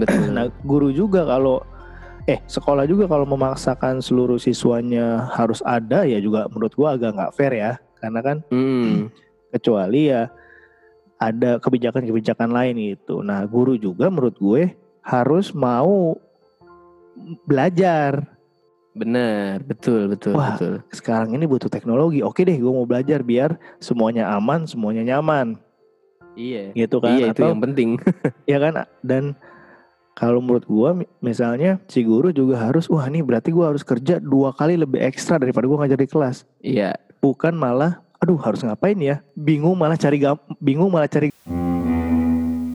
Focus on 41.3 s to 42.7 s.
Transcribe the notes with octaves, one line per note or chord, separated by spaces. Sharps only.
F2
E2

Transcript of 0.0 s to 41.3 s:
betul. nah guru juga kalau eh sekolah juga kalau memaksakan seluruh siswanya harus ada ya juga menurut gua agak nggak fair ya karena kan Hmm. kecuali ya ada kebijakan-kebijakan lain gitu nah guru juga menurut gue harus mau belajar Benar, betul, betul, Wah. betul. sekarang ini butuh teknologi. Oke deh, gue mau belajar biar semuanya aman, semuanya nyaman, Iya. gitu kan? Iya itu Atau yang penting. ya kan? Dan kalau menurut mi- misalnya si guru juga harus, wah nih berarti gue harus kerja dua kali lebih ekstra daripada gue ngajar di kelas. Iya. Bukan malah, aduh harus ngapain ya? Bingung malah cari bingung malah cari